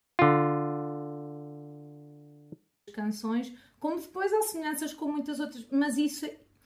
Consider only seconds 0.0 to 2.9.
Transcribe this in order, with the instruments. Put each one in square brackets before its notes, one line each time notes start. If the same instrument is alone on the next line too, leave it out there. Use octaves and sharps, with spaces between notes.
[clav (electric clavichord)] D3 F4